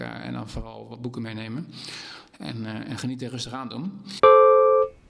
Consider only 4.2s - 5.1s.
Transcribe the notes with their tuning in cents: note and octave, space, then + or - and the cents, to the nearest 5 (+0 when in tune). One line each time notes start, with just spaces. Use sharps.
A4 -20 C5 +0 D6 +0